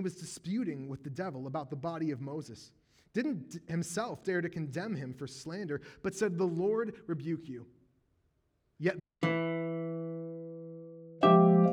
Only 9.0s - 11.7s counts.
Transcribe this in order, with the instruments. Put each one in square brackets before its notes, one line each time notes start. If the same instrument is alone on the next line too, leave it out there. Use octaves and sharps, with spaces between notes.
[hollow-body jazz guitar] E3
[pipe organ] F3 G#3 A#3 [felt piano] G4 [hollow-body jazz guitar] E5